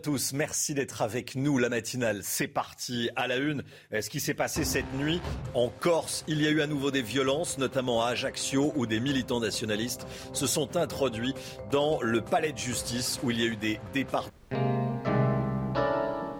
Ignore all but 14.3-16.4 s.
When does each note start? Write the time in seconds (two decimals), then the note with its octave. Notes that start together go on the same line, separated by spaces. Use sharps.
14.51 C3 G#3 A#3
15.05 C2 D#3 G#3 D5 E5
15.75 C#4 D4 E4 A4 A#4 D5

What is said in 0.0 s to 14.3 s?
tous. Merci d'être avec nous. La matinale, c'est parti. À la une, ce qui s'est passé cette nuit en Corse, il y a eu à nouveau des violences, notamment à Ajaccio, où des militants nationalistes se sont introduits dans le palais de justice, où il y a eu des départs